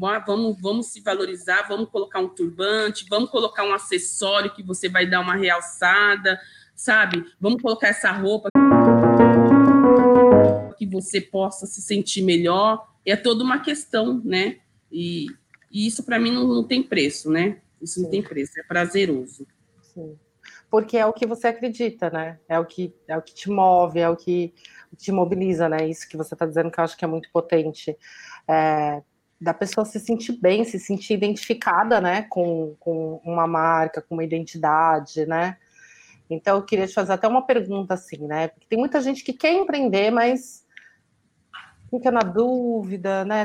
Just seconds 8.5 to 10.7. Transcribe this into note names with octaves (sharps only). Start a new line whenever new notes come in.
C#4
A#2
A#3
A#2
A#3
A#2
C#4
C#4
B3
B3
B3
G#2